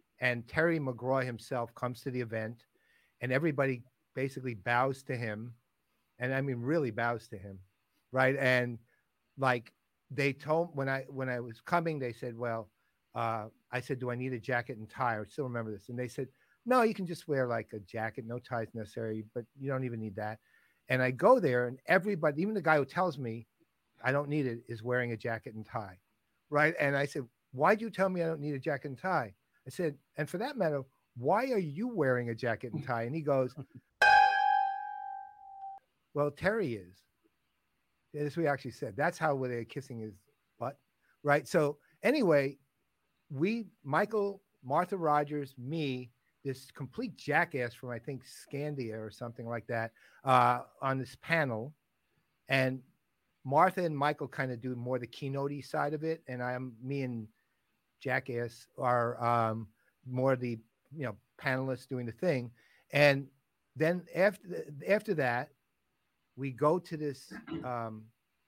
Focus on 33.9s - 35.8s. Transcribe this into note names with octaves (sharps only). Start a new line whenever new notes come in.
G5 G#5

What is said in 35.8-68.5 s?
"Well, Terry is." That's what he actually said. That's how they kissing his butt, right? So anyway, we Michael Martha Rogers, me, this complete jackass from I think Scandia or something like that, uh, on this panel, and Martha and Michael kind of do more the keynote side of it, and I'm me and Jackass are um, more the you know panelists doing the thing, and then after after that, we go to this, um,